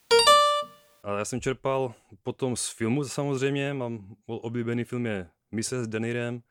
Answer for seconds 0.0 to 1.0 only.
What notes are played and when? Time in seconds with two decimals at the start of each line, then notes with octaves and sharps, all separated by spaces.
0.11 A#4
0.19 A#5
0.27 D5